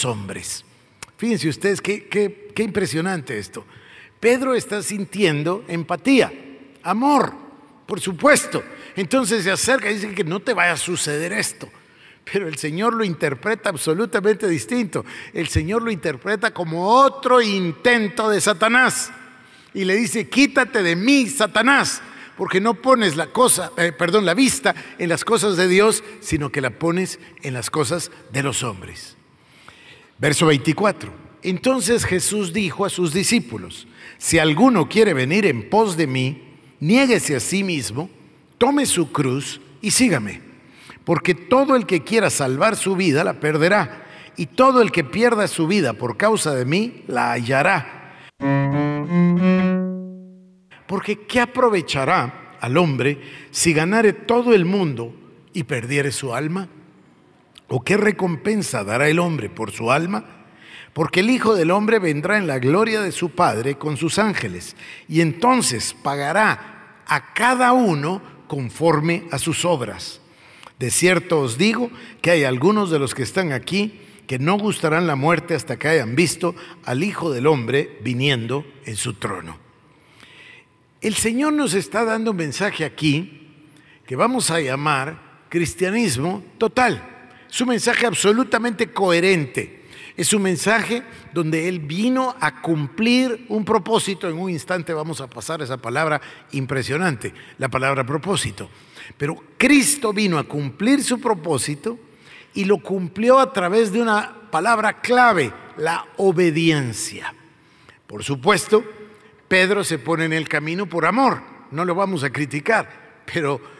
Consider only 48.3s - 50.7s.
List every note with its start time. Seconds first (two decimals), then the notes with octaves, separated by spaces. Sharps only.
48.41 C#3
48.74 D3
49.07 F3
49.40 F#3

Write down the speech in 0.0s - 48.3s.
hombres. Fíjense ustedes qué, qué, qué impresionante esto. Pedro está sintiendo empatía, amor, por supuesto. Entonces se acerca y dice que no te vaya a suceder esto. Pero el Señor lo interpreta absolutamente distinto. El Señor lo interpreta como otro intento de Satanás. Y le dice, quítate de mí, Satanás, porque no pones la cosa, eh, perdón, la vista en las cosas de Dios, sino que la pones en las cosas de los hombres. Verso 24. Entonces Jesús dijo a sus discípulos, si alguno quiere venir en pos de mí, niéguese a sí mismo, tome su cruz y sígame. Porque todo el que quiera salvar su vida la perderá, y todo el que pierda su vida por causa de mí la hallará.